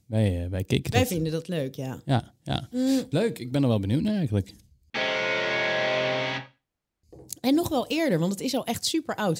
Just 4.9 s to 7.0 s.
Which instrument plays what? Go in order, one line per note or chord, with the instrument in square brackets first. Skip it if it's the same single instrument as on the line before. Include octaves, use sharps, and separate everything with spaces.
[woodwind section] F2 G#3 [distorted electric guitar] C3 C#4